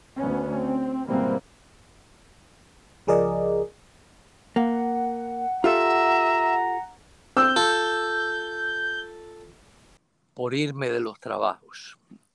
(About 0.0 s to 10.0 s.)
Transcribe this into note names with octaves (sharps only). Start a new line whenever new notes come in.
D2 B3 C#4
C4
G#1 B2 E3 G3 A#3 C4
C#2 F3 G#4 A#4 D5 D#5
A#3 F#5
F4 G4 A4 E5 A#5
C4 E6 G6
F4 A4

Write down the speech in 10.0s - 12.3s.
por irme de los trabajos.